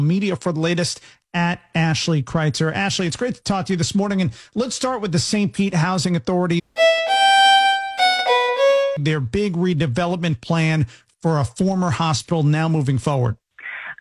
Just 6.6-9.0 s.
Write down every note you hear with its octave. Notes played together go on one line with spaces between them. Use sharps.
E5
G5
F#5
B4
C#5